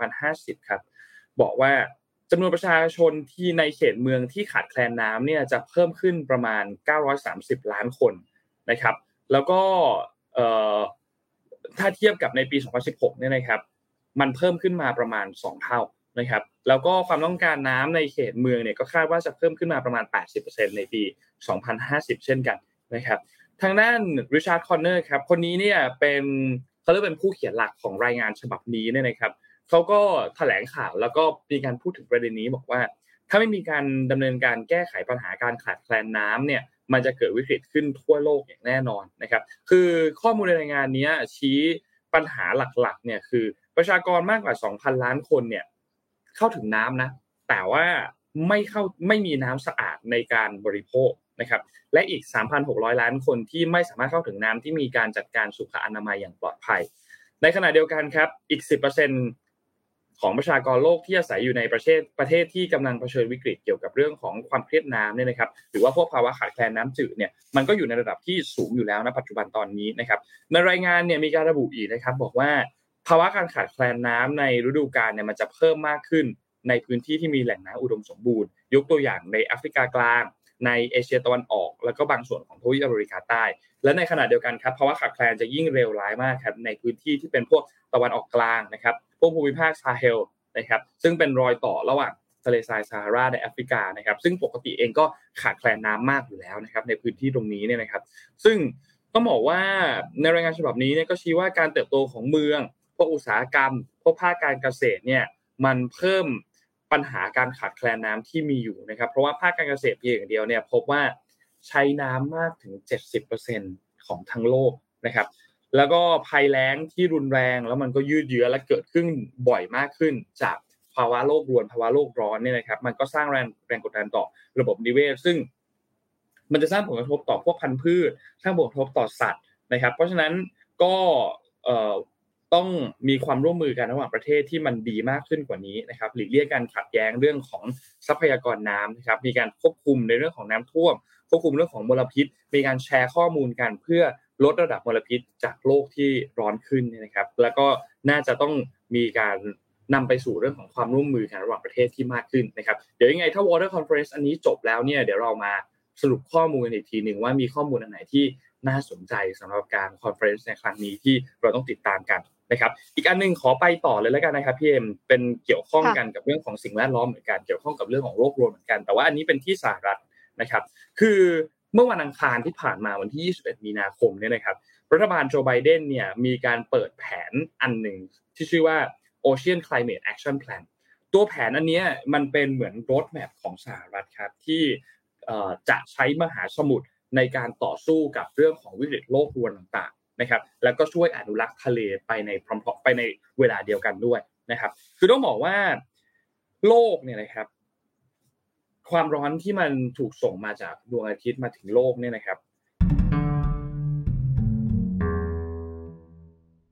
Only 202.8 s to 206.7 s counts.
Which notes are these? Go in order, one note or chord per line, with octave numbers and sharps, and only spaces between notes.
E3
D3
E3
D3
D3
C3
A2
F#2
E2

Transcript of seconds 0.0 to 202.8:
2050 ครับ บอกว่าจำนวนประชาชนที่ในเขตเมืองที่ขาดแคลนน้ำเนี่ยจะเพิ่มขึ้นประมาณ 930 ล้านคน นะครับแล้วก็ถ้าเทียบกับในปี 2016 เนี่ยนะครับ มันเพิ่มขึ้นมาประมาณ 2 เท่า นะครับ แล้วก็ความต้องการน้ำในเขตเมืองเนี่ยก็คาดว่าจะเพิ่มขึ้นมาประมาณ 80%ในปี 2050 เช่นกัน นะครับทางด้านริชาร์ดคอนเนอร์ครับ คนนี้เนี่ยเป็นเขาเรียกเป็นผู้เขียนหลักของรายงานฉบับนี้เนี่ยนะครับเขาก็แถลงข่าวแล้วก็มีการพูดถึงประเด็นนี้บอกว่าถ้าไม่มีการดำเนินการแก้ไขปัญหาการขาดแคลนน้ำเนี่ยมันจะเกิดวิกฤตขึ้นทั่วโลกอย่างแน่นอนนะครับ คือข้อมูลในรายงานนี้ชี้ปัญหาหลักๆเนี่ยคือ ประชากรมากกว่า 2,000 ล้านคนเนี่ย เข้าถึงน้ำนะแต่ว่าไม่เข้าไม่มีน้ำสะอาดในการบริโภคนะครับและอีก 3,600 ล้านคนที่ไม่สามารถเข้าถึงน้ำที่มีการจัดการสุขอนามัยอย่างปลอดภัย ในขณะเดียวกันครับอีก 10% ของประชากรโลกที่อาศัยอยู่ในประเทศประเทศที่กำลังเผชิญวิกฤตเกี่ยวกับเรื่องของความเครียดน้ำเนี่ยนะครับหรือว่าพวกภาวะขาดแคลนน้ำจืดเนี่ยมันก็อยู่ในระดับที่สูงอยู่แล้วนะปัจจุบันตอนนี้นะครับในรายงานเนี่ยมีการระบุอีกนะครับบอกว่าภาวะการขาดแคลนน้ำในฤดูกาลเนี่ยมันจะเพิ่มมากขึ้นในพื้นที่ที่มีแหล่งน้ำอุดมสมบูรณ์ ยกตัวอย่างในแอฟริกากลางในเอเชียตะวันออก แล้วก็บางส่วนของทวีปอเมริกาใต้และในขณะเดียวกันครับภาวะขาดแคลนจะยิ่งเร็วร้ายมากครับในพื้นที่ที่เป็นพวกตะวันออกกลางนะครับ พวกภูมิภาคซาเฮลนะครับซึ่งเป็นรอยต่อระหว่างทะเลทรายซาฮาราในแอฟริกานะครับซึ่งปกติเองก็ขาดแคลนน้ามากอยู่แล้วนะครับในพื้นที่ตรงนี้เนี่ยนะครับซึ่งต้องบอกว่าในรายงานฉบับนี้เนี่ยก็ชี้ว่าการเติบโตของเมืองพวกอุตสาหกรรม พวกภาคการเกษตรเนี่ยมันเพิ่มปัญหาการขาดแคลนน้ำที่มีอยู่นะครับเพราะว่าภาคการเกษตรเพียงอย่างเดียวเนี่ยพบว่าใช้น้ำมากถึง 70%ของทั้งโลก นะครับแล้วก็ภัยแล้งที่รุนแรงแล้วมันก็ยืดเยื้อและเกิดขึ้นบ่อยมากขึ้น จากภาวะโลกรวนภาวะโลกร้อนเนี่ยนะครับ มันก็สร้างแรงแรงกดดันต่อระบบนิเวศ ซึ่งมันจะสร้างผลกระทบต่อพวกพันธุ์พืชสร้างผลกระทบต่อสัตว์นะครับ เพราะฉะนั้นก็ต้องมีความร่วมมือกันระหว่างประเทศที่มันดีมากขึ้นกว่านี้นะครับหลีกเลี่ยงการขัดแย้งเรื่องของทรัพยากรน้ำนะครับ มีการควบคุมในเรื่องของน้ำท่วมควบคุมเรื่องของมลพิษ มีการแชร์ข้อมูลกันเพื่อลดระดับมลพิษจากโลกที่ร้อนขึ้นนะครับ แล้วก็น่าจะต้องมีการ นำไปสู่เรื่องของความร่วมมือกันระหว่างประเทศที่มากขึ้นนะครับ เดี๋ยวยังไงถ้า Water Conference อันนี้จบแล้วเนี่ยเดี๋ยวเรามา สรุปข้อมูลอีกทีหนึ่งว่ามีข้อมูลอันไหนที่ น่าสนใจสำหรับการ conference ในครั้งนี้ที่เราต้องติดตามกัน นะครับอีกอันนึงขอไปต่อเลยแล้วกันนะครับพี่เอ็มเป็นเกี่ยวข้องกันกับเรื่องของสิ่งแวดล้อมเหมือนกันเกี่ยวข้องกับเรื่องของโลกรวนเหมือนกัน แต่ว่าอันนี้เป็นที่สหรัฐนะครับคือ เมื่อวันอังคารที่ผ่านมาวันที่ 21 มีนาคมเนี่ยนะครับ รัฐบาลโจไบเดนเนี่ยมีการเปิดแผนอันหนึ่งที่ชื่อว่า Ocean Climate Action Plan ตัวแผนอันนี้มันเป็นเหมือนรถแมพของสหรัฐครับที่จะใช้มหาสมุทรในการต่อสู้กับเรื่องของวิกฤตโลกรวนต่างๆนะครับ แล้วก็ช่วยอนุรักษ์ทะเลไปในพร้อมๆไปในเวลาเดียวกันด้วยนะครับ คือต้องบอกว่าโลกเนี่ยนะครับความร้อนที่มันถูกส่งมาจากดวงอาทิตย์มาถึงโลกเนี่ยนะครับ